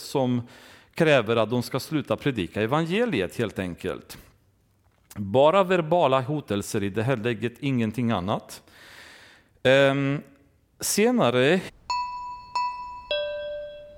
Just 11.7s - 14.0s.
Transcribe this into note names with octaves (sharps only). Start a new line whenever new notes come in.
B5
B5
D5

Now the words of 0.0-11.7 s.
som kräver att de ska sluta predika evangeliet helt enkelt. Bara verbala hotelser i det här läget, ingenting annat. Ehm, Senare